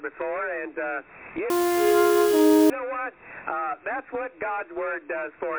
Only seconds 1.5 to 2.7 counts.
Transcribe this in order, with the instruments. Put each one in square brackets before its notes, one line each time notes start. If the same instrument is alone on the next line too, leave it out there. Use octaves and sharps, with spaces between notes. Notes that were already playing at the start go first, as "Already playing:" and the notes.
Already playing: [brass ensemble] F4
[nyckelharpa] G#4
[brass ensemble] D#4